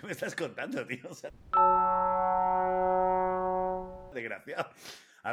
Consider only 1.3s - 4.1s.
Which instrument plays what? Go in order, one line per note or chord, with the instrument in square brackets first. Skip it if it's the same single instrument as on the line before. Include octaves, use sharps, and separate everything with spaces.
[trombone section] F#3 [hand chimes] A5 E6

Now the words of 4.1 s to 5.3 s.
desgraciado. A